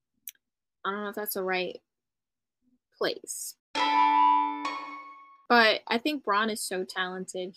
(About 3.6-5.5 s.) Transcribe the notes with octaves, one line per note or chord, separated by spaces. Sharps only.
D4 A4 B5
C#6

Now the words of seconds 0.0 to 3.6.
I don't know if that's the right place.